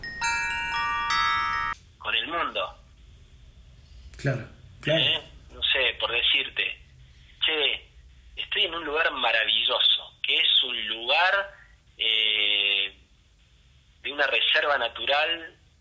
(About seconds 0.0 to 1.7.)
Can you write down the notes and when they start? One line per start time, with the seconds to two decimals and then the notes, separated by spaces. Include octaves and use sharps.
0.03 A#6
0.21 A#5 F6 F#6 G#6 D7 E7
0.50 F7
0.72 A#5 D6 A#6
1.10 D#6 E6 G#6 B6 C#7 G7
1.53 A#6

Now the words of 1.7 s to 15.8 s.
con el mundo. Claro, claro. ¿Eh? No sé, por decirte, che, estoy en un lugar maravilloso, que es un lugar eh, de una reserva natural